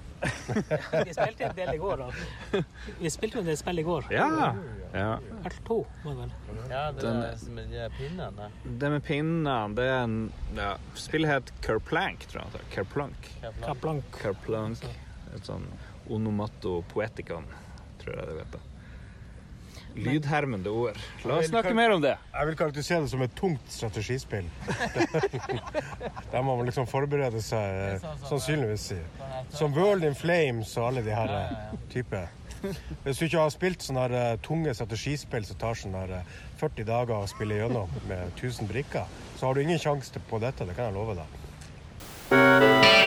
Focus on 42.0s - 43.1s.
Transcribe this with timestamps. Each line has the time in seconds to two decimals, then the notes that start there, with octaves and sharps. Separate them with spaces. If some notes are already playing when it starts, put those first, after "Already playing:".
42.31 C3 A#4 C#5 F#5
42.60 A2 B5
42.83 G4 D5